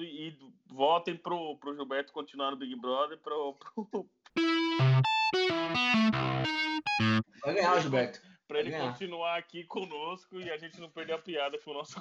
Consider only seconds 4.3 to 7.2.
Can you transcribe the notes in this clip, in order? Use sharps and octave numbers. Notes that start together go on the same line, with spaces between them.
E4
C3
A5
F#4
E3
B3
A3
C2
D#4
G#5
A2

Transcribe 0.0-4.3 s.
E votem pro, pro Gilberto continuar no Big Brother pro, pro,